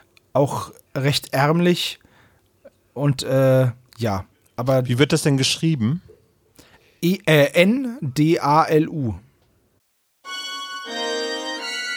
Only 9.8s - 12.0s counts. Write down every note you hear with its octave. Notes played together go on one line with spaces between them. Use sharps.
C#6 F#6
A#3 C4 D#4 G6 A#6
F6 F#6 B6 C#7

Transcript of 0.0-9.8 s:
auch recht ärmlich und äh, ja, aber Wie wird das denn geschrieben? E äh, N-D-A-L-U.